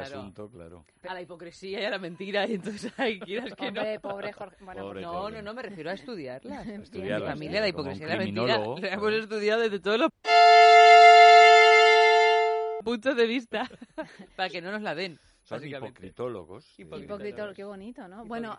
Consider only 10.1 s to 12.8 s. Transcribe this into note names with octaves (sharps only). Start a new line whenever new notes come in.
A4 F5